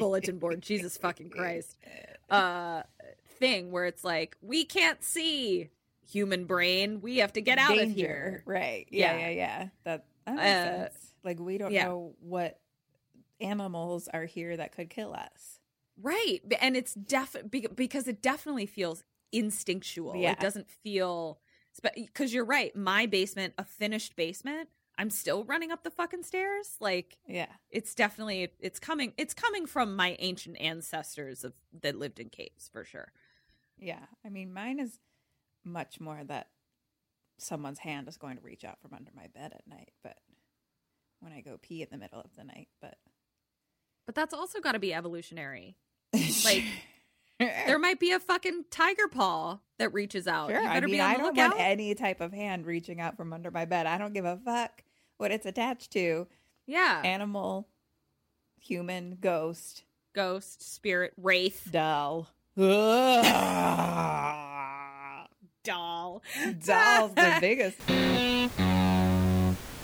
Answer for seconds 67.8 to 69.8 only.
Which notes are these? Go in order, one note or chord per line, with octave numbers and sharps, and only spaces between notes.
F#3 C4
B3
F#2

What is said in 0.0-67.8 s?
bulletin board jesus fucking christ uh thing where it's like we can't see human brain we have to get out Danger. of here Right. Yeah, Yeah. yeah, yeah. That, that makes Uh, sense. Like we don't yeah. know what animals are here that could kill us. right and it's def be- because it definitely feels instinctual Yeah. it doesn't feel because you're right my basement a finished basement i'm still running up the fucking stairs like Yeah. it's definitely it's coming it's coming from my ancient ancestors of that lived in caves for sure Yeah. I mean, mine is much more that someone's hand is going to reach out from under my bed at night, but when I go pee in the middle of the night, but But that's also got to be evolutionary. Like there might be a fucking tiger paw that reaches out. sure. You I mean, be on I don't lookout. want any type of hand reaching out from under my bed. I don't give a fuck what it's attached to. yeah. Animal, human, ghost, Ghost, spirit, wraith, doll. doll. Doll's the biggest